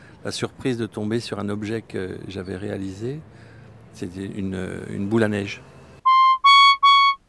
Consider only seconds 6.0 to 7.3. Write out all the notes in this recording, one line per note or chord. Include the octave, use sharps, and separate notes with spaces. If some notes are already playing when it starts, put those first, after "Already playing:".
C6
C#6
C#6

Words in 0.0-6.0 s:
la surprise de tomber sur un objet que j'avais réalisé. C'était une boule à neige.